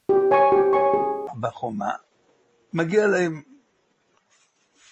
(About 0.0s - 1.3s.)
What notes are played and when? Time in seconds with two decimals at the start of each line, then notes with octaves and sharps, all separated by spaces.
0.09 G4
0.31 C#5 G#5 C#6
0.52 G4
0.73 C#5 G#5 C#6
0.94 G#4